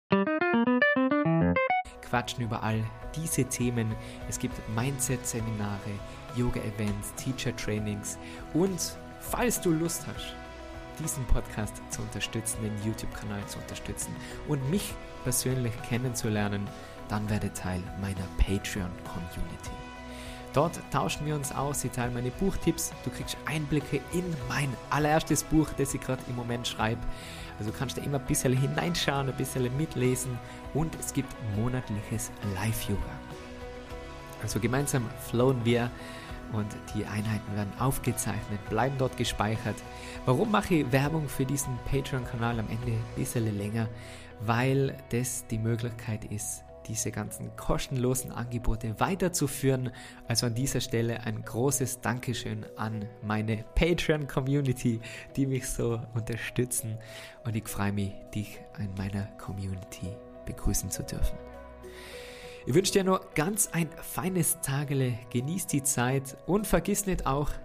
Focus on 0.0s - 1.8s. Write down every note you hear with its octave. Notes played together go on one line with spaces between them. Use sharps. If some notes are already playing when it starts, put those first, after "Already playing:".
G3
D#4
F4
A#3
B3
D5
C4
D4
E3
F2
C5
F#5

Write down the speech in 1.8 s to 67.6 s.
quatschen über all diese Themen. Es gibt Mindset-Seminare, Yoga-Events, Teacher-Trainings und falls du Lust hast, diesen Podcast zu unterstützen, den YouTube-Kanal zu unterstützen und mich persönlich kennenzulernen, dann werde Teil meiner Patreon-Community. Dort tauschen wir uns aus, ich teile meine Buchtipps, du kriegst Einblicke in mein allererstes Buch, das ich gerade im Moment schreibe. Also kannst du immer ein bisschen hineinschauen, ein bisschen mitlesen und es gibt monatliches Live-Yoga. Also gemeinsam flowen wir und die Einheiten werden aufgezeichnet, bleiben dort gespeichert. Warum mache ich Werbung für diesen Patreon-Kanal am Ende ein bisschen länger? Weil das die Möglichkeit ist, diese ganzen kostenlosen Angebote weiterzuführen. Also an dieser Stelle ein großes Dankeschön an meine Patreon-Community, die mich so unterstützen. Und ich freue mich, dich in meiner Community begrüßen zu dürfen. Ich wünsche dir nur ganz ein feines Tagele, genieß die Zeit und vergiss nicht auch,